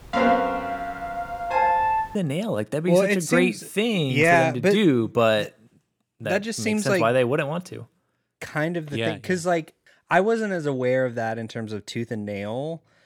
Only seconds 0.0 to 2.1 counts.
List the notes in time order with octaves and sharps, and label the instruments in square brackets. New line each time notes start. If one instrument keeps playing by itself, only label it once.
[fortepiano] F#2 B3 C4 [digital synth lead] F5
[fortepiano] C5 G#5 [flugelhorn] A5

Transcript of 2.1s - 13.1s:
and nail? Like that'd be Well, such it a great thing yeah, for them to but do but that, just makes seems sense like- why they wouldn't want to. kind of the Yeah, thing because like I wasn't as aware of that in terms of tooth and nail